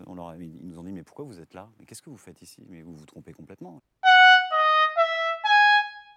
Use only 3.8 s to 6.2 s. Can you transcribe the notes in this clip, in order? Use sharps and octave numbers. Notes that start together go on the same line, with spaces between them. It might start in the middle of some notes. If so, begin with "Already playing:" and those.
F#5
D#5
E5
G#5